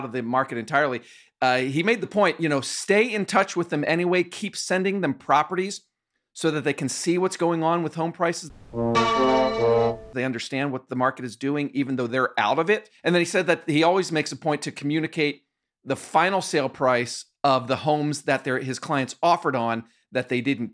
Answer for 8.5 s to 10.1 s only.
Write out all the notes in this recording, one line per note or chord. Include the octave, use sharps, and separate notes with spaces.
A#2
A3
C3
A#2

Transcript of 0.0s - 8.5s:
of the market entirely, uh, he made the point, you know, stay in touch with them anyway, keep sending them properties so that they can see what's going on with home prices.